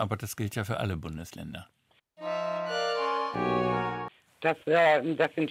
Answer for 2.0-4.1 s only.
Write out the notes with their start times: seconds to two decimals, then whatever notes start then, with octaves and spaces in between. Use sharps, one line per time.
2.20 F3 D#4 E5
2.68 A#4 D5 F5 F#6
2.99 C#4 G#5 C6
3.34 B1 A#3 F#4 G4 C#5 G#5
3.72 A#4